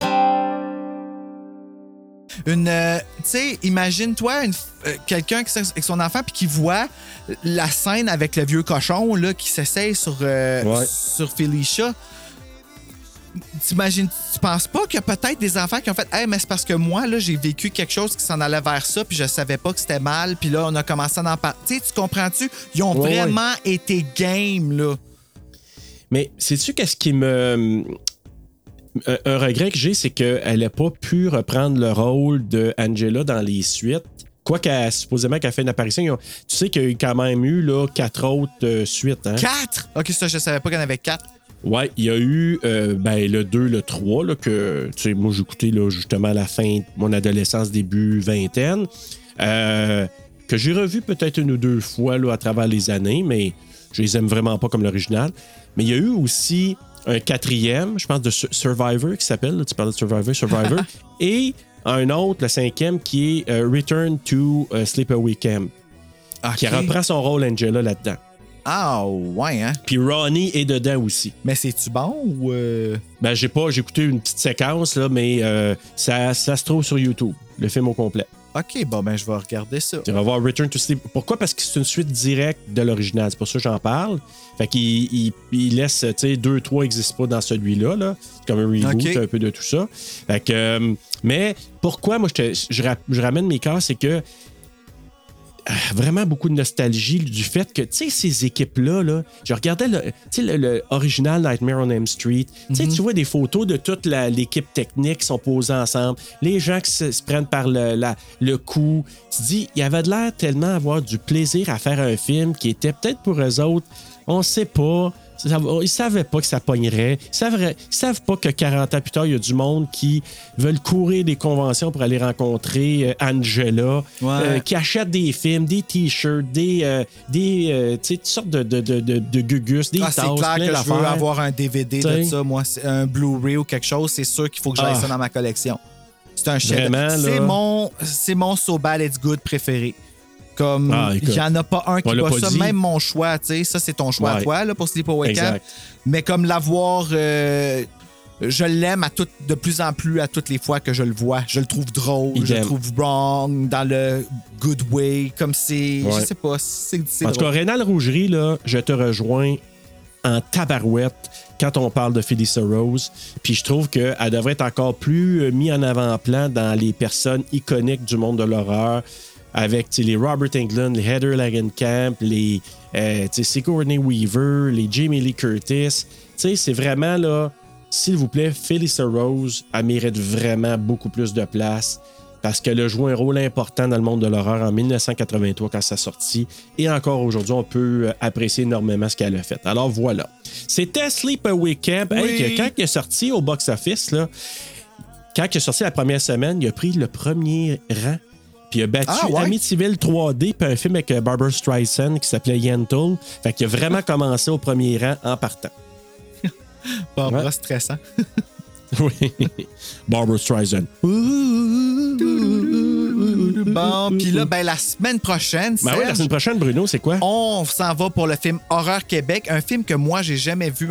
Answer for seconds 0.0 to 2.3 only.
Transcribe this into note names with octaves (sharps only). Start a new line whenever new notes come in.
G3 C4 D4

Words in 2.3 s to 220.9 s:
une. euh, tu sais, imagine-toi euh, quelqu'un qui est avec son enfant puis qui voit la scène avec le vieux cochon là, qui s'essaye sur, euh, Ouais. sur Felicia. T'imagines, tu penses pas qu'il y a peut-être des enfants qui ont fait Hey, mais c'est parce que moi, là, j'ai vécu quelque chose qui s'en allait vers ça, puis je savais pas que c'était mal, puis là, on a commencé à en parler. Tu comprends-tu? Ils ont Ouais, ouais. vraiment été game, là. Mais sais-tu qu'est-ce qui me. Un, un regret que j'ai, c'est qu'elle n'a pas pu reprendre le rôle de Angela dans les suites. Quoi qu'elle, supposément qu'elle fait une apparition, tu sais qu'il y a eu quand même eu là, quatre autres euh, suites. Hein? Quatre? Ok, ça, je savais pas qu'il y en avait quatre. Ouais, il y a eu euh, ben, le 2, le 3, là, que tu sais, moi j'ai écouté là, justement à la fin de mon adolescence, début vingtaine, euh, que j'ai revu peut-être une ou deux fois là, à travers les années, mais je les aime vraiment pas comme l'original. Mais il y a eu aussi un quatrième, je pense de Sur- Survivor qui s'appelle, tu parlais de Survivor, Survivor, et un autre, le cinquième, qui est euh, Return to Sleepaway Camp, qui Ok. reprend son rôle Angela là-dedans. Ah, ouais, hein? Puis Ronnie est dedans aussi. Mais c'est-tu bon ou. euh, Ben, j'ai pas, j'ai écouté une petite séquence, là, mais euh, ça, ça se trouve sur YouTube, le film au complet. Ok, bon, ben, je vais regarder ça. Tu vas voir Return to Sleep. Pourquoi? Parce que c'est une suite directe de l'original. C'est pour ça que j'en parle. Fait qu'il il, il laisse, tu sais, deux, trois n'existent pas dans celui-là. Là. C'est comme un reboot, un peu de tout ça. Fait que, euh, mais pourquoi, moi, je, te- je, je ramène mes cas, c'est que vraiment beaucoup de nostalgie du fait que, tu sais, ces équipes-là, là, je regardais le, le, le original Nightmare on Elm Street. Tu tu vois des photos de toute l'équipe technique qui sont posées ensemble, les gens qui se, se prennent par le, la- le cou. Tu te dis, il y avait de l'air tellement avoir du plaisir à faire un film qui était peut-être pour eux autres, on sait pas. Ça va- Ils savaient pas que ça pognerait. Ils savent, ils savent pas que 40 ans plus tard, il y a du monde qui veulent courir des conventions pour aller rencontrer euh, Angela, Ouais. euh, qui achètent des films, des t-shirts, des, euh, des euh, toutes sortes de, de, de, de, de gugus, des Ah, c'est clair que je veux avoir un DVD de ça, moi, un Blu-ray ou quelque chose, c'est sûr qu'il faut que j'aille Ah. ça dans ma collection. C'est un chef. C'est mon, c'est mon So Bad It's Good préféré. Comme, Ah, il n'y en a pas un qui bat pas ça, dit. même mon choix, tu sais, ça c'est ton choix à toi là, pour Sleepaway Camp. Mais comme l'avoir, euh, je l'aime à tout, de plus en plus à toutes les fois que je le vois. Je le trouve drôle, je le trouve wrong, dans le good way, comme c'est, Ouais. je sais pas, c'est, c'est En tout cas. Rénal Rougerie, là, je te rejoins en tabarouette quand on parle de Felicia Rose. Puis je trouve qu'elle devrait être encore plus euh, mise en avant-plan dans les personnes iconiques du monde de l'horreur. Avec les Robert Englund, les Heather Langenkamp, les euh, Sigourney Weaver, les Jamie Lee Curtis. C'est vraiment là, s'il vous plaît, Felicia Rose, elle mérite vraiment beaucoup plus de place parce qu'elle a joué un rôle important dans le monde de l'horreur en 1983 quand ça sortit. Et encore aujourd'hui, on peut euh, apprécier énormément ce qu'elle a fait. Alors voilà. C'était Sleepaway Camp. Oui. quand il est sorti au box-office, quand il est sorti la première semaine, il a pris le premier rang. Puis il a battu Ah, ouais? Amityville 3D, puis un film avec euh, Barbara Streisand qui s'appelait Yentl. Fait qu'il a vraiment commencé au premier rang en partant. Barbara Ouais. stressant. Oui. Barbara Streisand. Bon, puis là, ben, la semaine prochaine, Ben oui, la semaine prochaine, Bruno, c'est quoi? on s'en va pour le film Horreur Québec, un film que moi, j'ai jamais vu